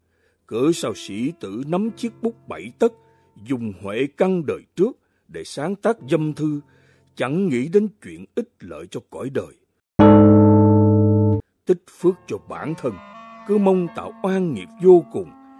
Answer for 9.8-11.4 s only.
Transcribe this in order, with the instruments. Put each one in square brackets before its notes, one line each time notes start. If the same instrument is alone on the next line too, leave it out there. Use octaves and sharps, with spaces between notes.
[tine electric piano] G#2 D4 A4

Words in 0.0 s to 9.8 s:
Cỡ sao sĩ tử nắm chiếc bút bảy tấc, dùng huệ căn đời trước để sáng tác dâm thư, chẳng nghĩ đến chuyện ích lợi cho cõi đời,